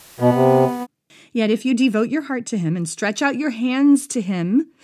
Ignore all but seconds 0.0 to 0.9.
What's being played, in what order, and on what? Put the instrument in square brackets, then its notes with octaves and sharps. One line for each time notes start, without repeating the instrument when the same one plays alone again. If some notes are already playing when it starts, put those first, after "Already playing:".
[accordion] B2 [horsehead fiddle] B3
[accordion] C3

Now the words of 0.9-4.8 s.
Yet if you devote your heart to Him and stretch out your hands to Him,